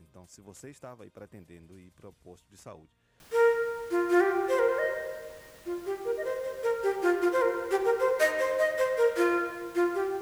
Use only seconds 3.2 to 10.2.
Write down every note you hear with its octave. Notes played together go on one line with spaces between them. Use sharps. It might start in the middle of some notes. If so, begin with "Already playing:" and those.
A#4
F4
F4
G4
C5
A#4
C5
D#5
F4
G4
A#4
D#5
C5
C5
A#4
G4
F4
F4
C5
A#4
G4
A#4
C5
D#5
C5
D#5
C5
A#4
F4
F4
G4